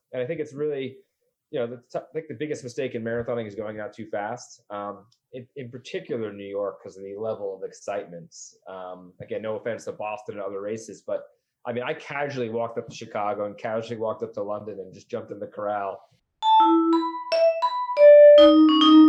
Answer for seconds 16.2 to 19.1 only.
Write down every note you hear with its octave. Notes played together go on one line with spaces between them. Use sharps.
A5
E4
B5
E5
B5
D5
D#4
C#4
D#4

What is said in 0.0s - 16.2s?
And I think it's really, you know, the t- I think the biggest mistake in marathoning is going out too fast. Um, in, in, particular, New York, because of the level of excitement. Um, again, no offense to Boston and other races, but I mean, I casually walked up to Chicago and casually walked up to London and just jumped in the corral.